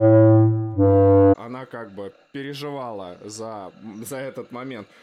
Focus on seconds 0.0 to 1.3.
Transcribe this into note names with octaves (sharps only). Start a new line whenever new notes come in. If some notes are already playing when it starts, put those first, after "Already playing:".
Already playing: A2
G2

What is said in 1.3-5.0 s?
Она как бы переживала за, за этот момент.